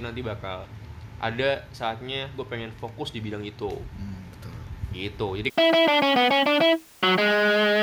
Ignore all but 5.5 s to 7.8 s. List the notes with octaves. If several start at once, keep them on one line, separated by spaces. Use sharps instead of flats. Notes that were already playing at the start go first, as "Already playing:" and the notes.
E4
E4
D4
C#4
B3
C#4
D4
E4
F#3
G#3